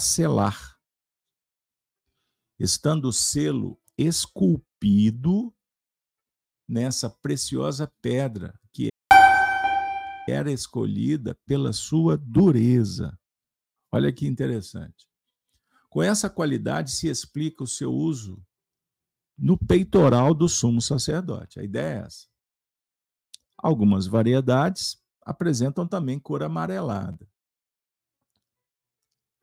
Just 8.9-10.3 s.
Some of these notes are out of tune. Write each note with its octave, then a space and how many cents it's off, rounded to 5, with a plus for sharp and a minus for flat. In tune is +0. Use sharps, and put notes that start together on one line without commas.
G5 -30
G5 +0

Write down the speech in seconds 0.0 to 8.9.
selar. Estando o selo esculpido nessa preciosa pedra que